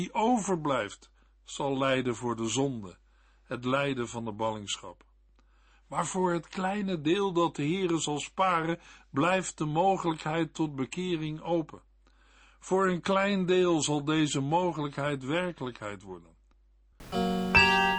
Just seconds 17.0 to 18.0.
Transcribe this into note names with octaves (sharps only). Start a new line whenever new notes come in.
F#3 A#3
G4 A#5 G#6 E7 F7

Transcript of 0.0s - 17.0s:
die overblijft zal lijden voor de zonde, het lijden van de ballingschap. Maar voor het kleine deel dat de Heere zal sparen, blijft de mogelijkheid tot bekering open. Voor een klein deel zal deze mogelijkheid werkelijkheid worden.